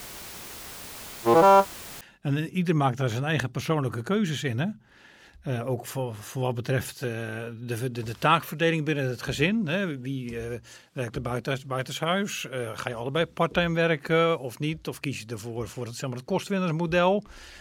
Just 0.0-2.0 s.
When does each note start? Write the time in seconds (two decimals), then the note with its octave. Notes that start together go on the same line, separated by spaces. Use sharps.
1.26 A#2
1.34 E3
1.42 G3